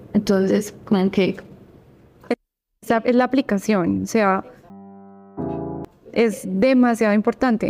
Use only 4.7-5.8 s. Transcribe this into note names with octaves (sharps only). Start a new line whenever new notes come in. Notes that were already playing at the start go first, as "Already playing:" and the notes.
Already playing: G2
E2 C#3 E3 G3 B3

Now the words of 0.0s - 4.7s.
Entonces, como que... Esa es la aplicación, o sea,